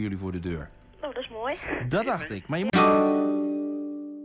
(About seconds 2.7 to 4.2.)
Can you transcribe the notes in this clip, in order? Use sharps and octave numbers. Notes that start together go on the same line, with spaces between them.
G3 D4 F#4 A4 D#5